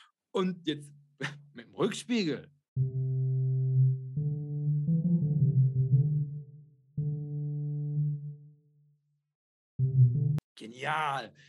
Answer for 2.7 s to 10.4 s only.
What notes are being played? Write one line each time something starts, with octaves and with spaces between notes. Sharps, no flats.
C3
D3
E3
F3
D3
C3
C3
D3
D3
C3
B2
D3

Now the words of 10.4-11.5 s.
genial.